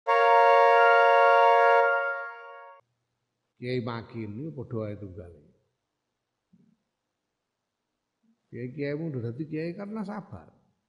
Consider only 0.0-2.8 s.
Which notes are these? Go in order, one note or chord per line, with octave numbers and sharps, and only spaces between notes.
A#4 C#5 F5